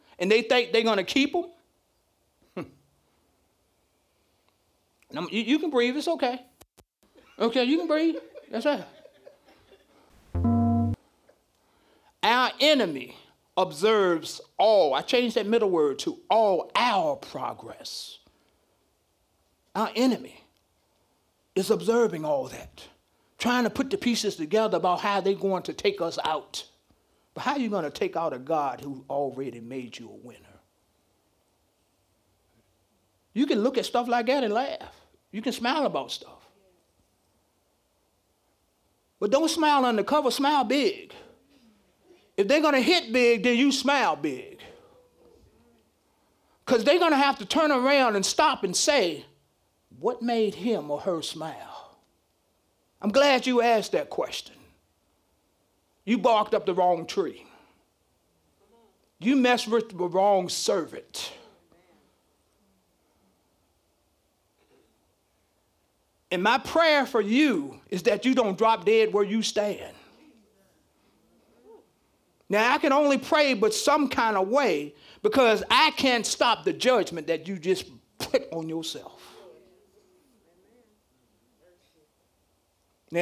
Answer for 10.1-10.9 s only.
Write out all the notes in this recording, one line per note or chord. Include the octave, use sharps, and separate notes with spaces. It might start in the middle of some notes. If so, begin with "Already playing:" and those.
F2
G2 A#3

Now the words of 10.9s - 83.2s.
Our enemy observes all, I changed that middle word to all our progress. Our enemy is observing all that, trying to put the pieces together about how they're going to take us out. But how are you going to take out a God who already made you a winner? You can look at stuff like that and laugh. You can smile about stuff. But don't smile undercover, smile big. If they're going to hit big, then you smile big. Because they're going to have to turn around and stop and say, What made him or her smile? I'm glad you asked that question. You barked up the wrong tree, you messed with the wrong servant. And my prayer for you is that you don't drop dead where you stand. Now, I can only pray but some kind of way because I can't stop the judgment that you just put on yourself. Now,